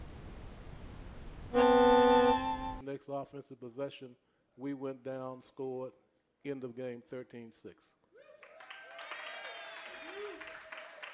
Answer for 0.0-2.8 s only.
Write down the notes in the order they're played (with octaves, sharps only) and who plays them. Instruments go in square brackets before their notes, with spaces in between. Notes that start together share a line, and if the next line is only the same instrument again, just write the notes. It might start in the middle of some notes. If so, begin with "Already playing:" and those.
[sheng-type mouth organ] B3 [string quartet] C4 A5